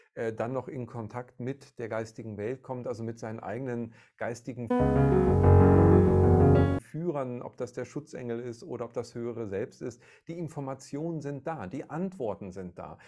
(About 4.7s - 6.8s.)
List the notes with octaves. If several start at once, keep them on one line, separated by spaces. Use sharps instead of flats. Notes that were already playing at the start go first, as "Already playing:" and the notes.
Already playing: B3
C#2
C#3
F#3
F#1
F#1
F#2
E3
F#3
F#1
E2
C#3
C#4